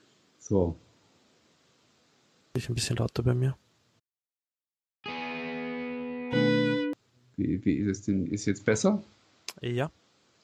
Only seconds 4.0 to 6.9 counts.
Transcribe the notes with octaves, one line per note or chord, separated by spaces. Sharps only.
B3 G#4
B2 D#3 A3 D4 B4